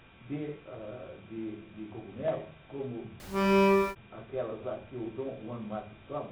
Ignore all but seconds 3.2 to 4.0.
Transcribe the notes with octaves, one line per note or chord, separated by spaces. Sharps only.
G3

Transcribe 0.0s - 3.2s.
de, uh, de, de cogumelo, como